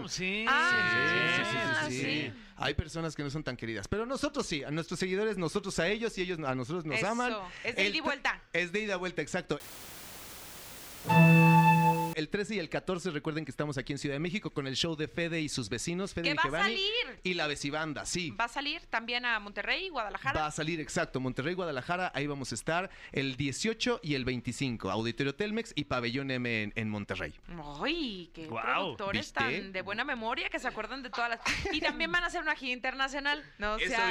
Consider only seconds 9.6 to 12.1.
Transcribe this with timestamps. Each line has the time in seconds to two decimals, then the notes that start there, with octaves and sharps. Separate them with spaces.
11.09 E3 A5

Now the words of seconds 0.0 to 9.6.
Oh, Sí. Ah, Sí, sí, sí, sí. sí. Hay personas que no son tan queridas, pero nosotros sí, a nuestros seguidores, nosotros a ellos y ellos a nosotros nos Eso. aman. Es de ida y vuelta. Es de ida y vuelta, exacto.